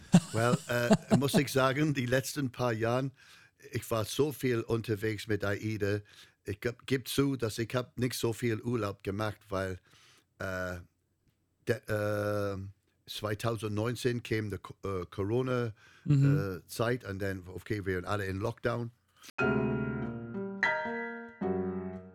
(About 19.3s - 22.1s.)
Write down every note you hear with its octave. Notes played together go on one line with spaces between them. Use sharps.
D2 C3 G#3 F#4 F6 D#7
A#2
G3
D#5 A#5 F6 G6 G#6 B6
A#3
F#2 G3 F#4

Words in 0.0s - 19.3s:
Well, äh, muss ich sagen, die letzten paar Jahre, ich war so viel unterwegs mit AIDA. Ich gebe zu, dass ich habe nicht so viel Urlaub gemacht, weil äh, de, äh, 2019 kam die äh, Corona-Zeit mhm. und dann, okay, wir waren alle in Lockdown.